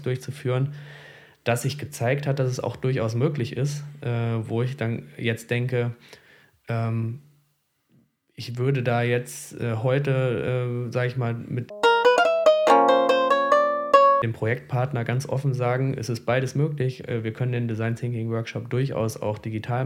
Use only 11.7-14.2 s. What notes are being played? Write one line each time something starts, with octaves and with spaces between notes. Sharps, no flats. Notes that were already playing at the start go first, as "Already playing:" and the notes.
Already playing: G#3
A#4
B4
F5
E5
D#5
F3 A#3 C#4
C5
C5
C#5
D5
C#5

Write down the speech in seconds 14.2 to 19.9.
dem Projektpartner ganz offen sagen, es ist beides möglich. Äh, wir können den Design Thinking Workshop durchaus auch digital